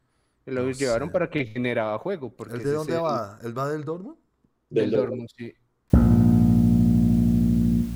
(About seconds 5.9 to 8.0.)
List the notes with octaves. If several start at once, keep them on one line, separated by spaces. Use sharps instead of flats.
A#1 G#2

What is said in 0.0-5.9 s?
Lo No llevaron sé. para que generaba juego. Porque ¿El de dónde el- va? ¿Él va del Dortmund? Del Del Dortmund, sí.